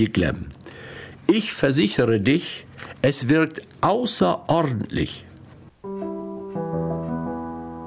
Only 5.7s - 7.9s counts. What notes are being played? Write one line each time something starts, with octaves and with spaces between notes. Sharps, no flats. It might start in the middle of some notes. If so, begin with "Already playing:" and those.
G3
E4
G3
G3
E3
E2
E4
B3
E3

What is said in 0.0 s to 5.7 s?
Glemm. Ich versichere dich, es wirkt außerordentlich.